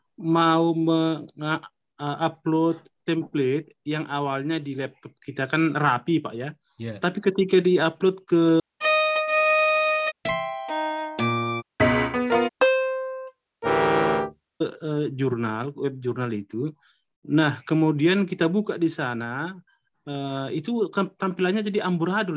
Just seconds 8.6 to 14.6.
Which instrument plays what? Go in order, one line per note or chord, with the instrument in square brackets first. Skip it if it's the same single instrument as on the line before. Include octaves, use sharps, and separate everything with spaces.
[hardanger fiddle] D#5
D#5
[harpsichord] E5 C6 [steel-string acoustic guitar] G5
[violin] D#4
[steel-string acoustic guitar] A#2 [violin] D6
[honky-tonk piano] C#2 B2 D#5 B6
B3
B3 F4 A#4
[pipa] C5
[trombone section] A1 D2 A2 E3 G4 A#4